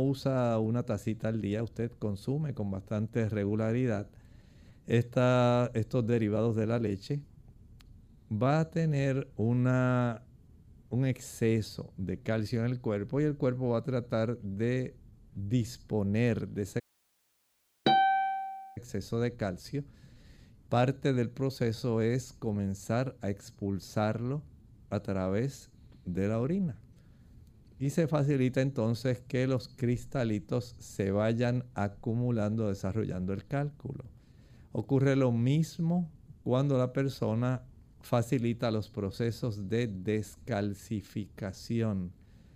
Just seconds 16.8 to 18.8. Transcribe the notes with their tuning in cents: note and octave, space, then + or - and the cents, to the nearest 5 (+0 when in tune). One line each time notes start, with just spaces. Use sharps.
G5 -20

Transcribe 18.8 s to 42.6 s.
exceso de calcio. Parte del proceso es comenzar a expulsarlo a través de la orina. Y se facilita entonces que los cristalitos se vayan acumulando, desarrollando el cálculo. Ocurre lo mismo cuando la persona facilita los procesos de descalcificación.